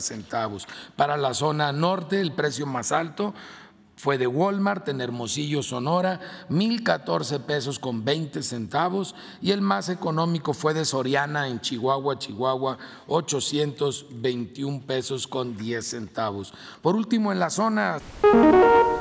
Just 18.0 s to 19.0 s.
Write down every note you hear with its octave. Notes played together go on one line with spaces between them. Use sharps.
G#4
A#3
D#4
F#4
A#4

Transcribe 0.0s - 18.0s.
centavos. Para la zona norte, el precio más alto fue de Walmart en Hermosillo, Sonora, 1.014 pesos con 20 centavos y el más económico fue de Soriana en Chihuahua, Chihuahua, 821 pesos con 10 centavos. Por último, en la zona